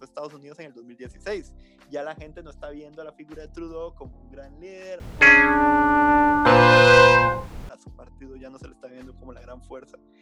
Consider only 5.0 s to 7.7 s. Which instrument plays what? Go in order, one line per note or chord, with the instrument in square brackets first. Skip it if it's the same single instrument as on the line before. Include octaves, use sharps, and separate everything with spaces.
[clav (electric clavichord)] C#4 G#4 [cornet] D4
[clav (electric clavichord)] A#2 [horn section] B4 C5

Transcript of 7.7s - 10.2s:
a su partido ya no se le está viendo como la gran fuerza